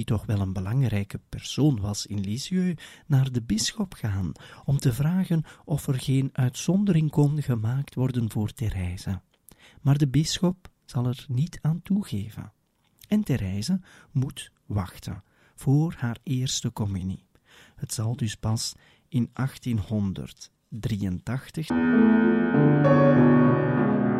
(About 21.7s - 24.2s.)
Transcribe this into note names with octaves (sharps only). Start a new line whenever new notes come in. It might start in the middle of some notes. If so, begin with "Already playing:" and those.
Already playing: E2
A3
F3
D3
E2 C#5
B2
B2
C#2